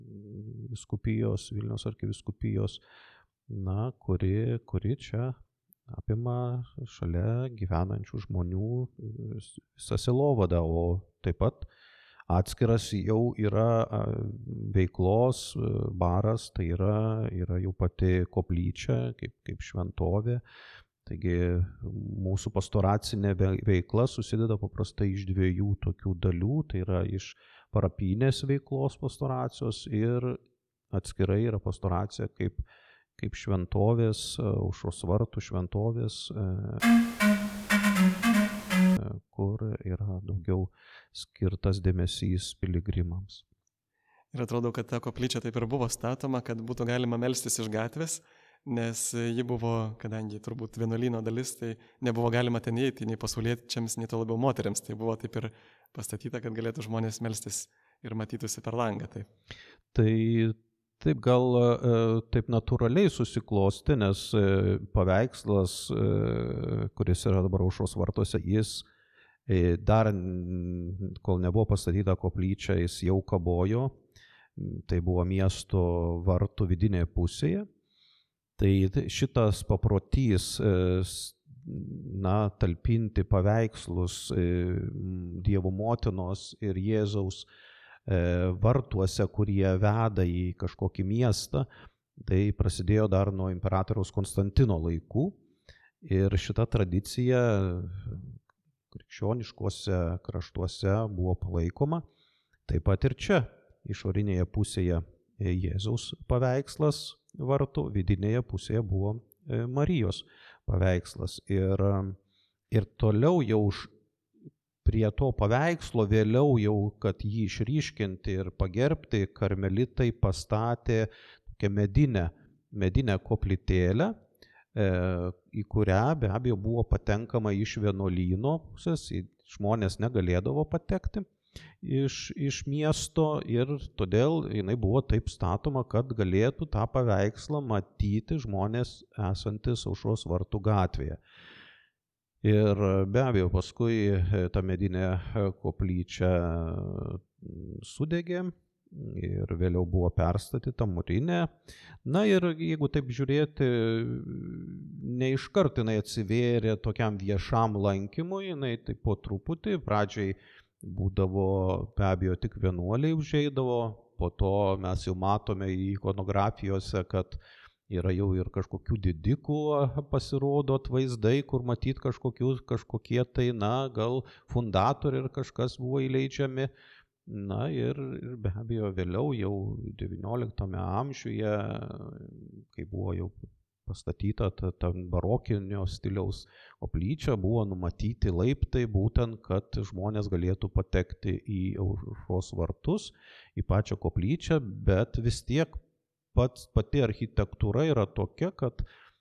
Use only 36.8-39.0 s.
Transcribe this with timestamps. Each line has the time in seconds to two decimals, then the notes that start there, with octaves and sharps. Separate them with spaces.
36.82 A#3
37.21 G#3
37.70 G#3
37.83 G#3
37.95 F#3
38.23 A#3
38.33 G#3
38.71 F#3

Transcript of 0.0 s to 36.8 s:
viskupijos, Vilniaus arkiviskupijos, na, kuri, kuri čia apima šalia gyvenančių žmonių visą silovadą, o taip pat atskiras jau yra veiklos baras, tai yra, yra jau pati koplyčia kaip, kaip šventovė. Taigi mūsų pastoracinė veikla susideda paprastai iš dviejų tokių dalių, tai yra iš parapinės veiklos pastoracijos ir atskirai yra pastoracija kaip, kaip šventovės, užos vartų šventovės, e,